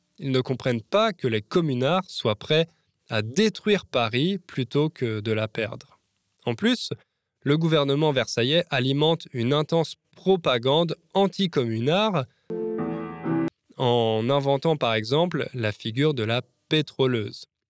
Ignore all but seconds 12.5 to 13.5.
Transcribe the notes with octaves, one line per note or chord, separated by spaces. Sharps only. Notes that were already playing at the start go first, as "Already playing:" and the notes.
Already playing: F3 A3
E2
C3 E3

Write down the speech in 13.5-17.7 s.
en inventant par exemple la figure de la pétroleuse,